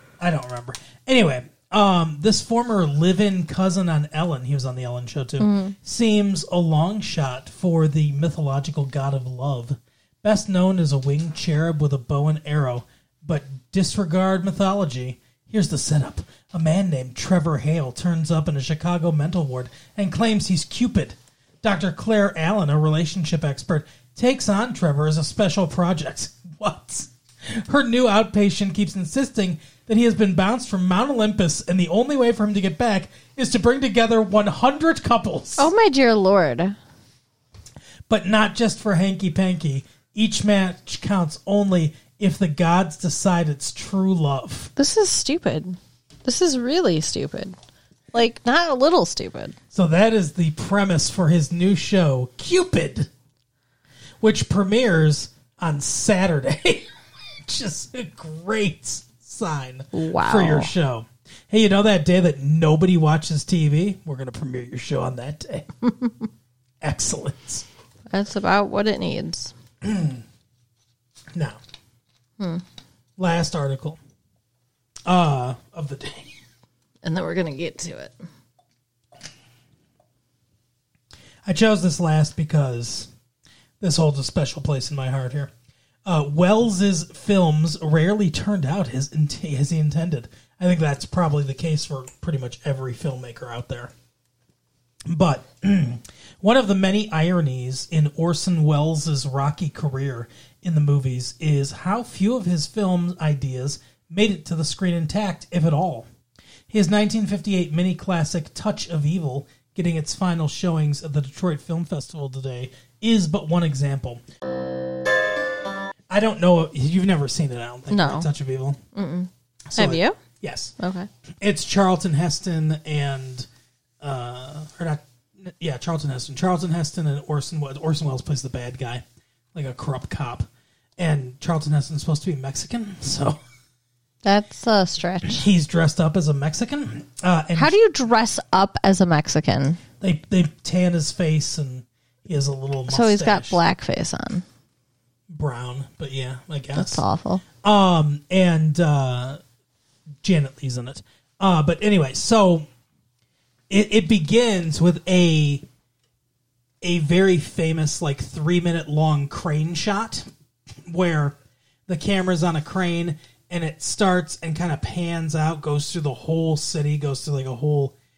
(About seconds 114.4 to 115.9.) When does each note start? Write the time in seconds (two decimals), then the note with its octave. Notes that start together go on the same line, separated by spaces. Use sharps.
114.42 C2
115.06 G#4 A4 C5 D5 D#5 F5
115.37 D4
115.65 G3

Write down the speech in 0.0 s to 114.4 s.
I don't remember. Anyway, um, this former live-in cousin on Ellen, he was on the Ellen show too, seems a long shot for the mythological god of love, best known as a winged cherub with a bow and arrow. But disregard mythology. Here's the setup: a man named Trevor Hale turns up in a Chicago mental ward and claims he's Cupid. Dr. Claire Allen, a relationship expert, takes on Trevor as a special project. What? Her new outpatient keeps insisting that he has been bounced from Mount Olympus, and the only way for him to get back is to bring together 100 couples. Oh my dear lord! But not just for hanky panky. Each match counts only if the gods decide it's true love. This is stupid. This is really stupid. Like not a little stupid. So that is the premise for his new show, Cupid, which premieres on Saturday, which is a great sign Wow. for your show. Hey, you know that day that nobody watches TV? We're going to premiere your show on that day. Excellent. That's about what it needs. Now, last article uh, of the day. And then we're gonna get to it. I chose this last because this holds a special place in my heart here. Uh, Welles's films rarely turned out as, as he intended. I think that's probably the case for pretty much every filmmaker out there. But one of the many ironies in Orson Welles' rocky career in the movies is how few of his film ideas made it to the screen intact, if at all. His 1958 mini classic Touch of Evil, getting its final showings at the Detroit Film Festival today, is but one example.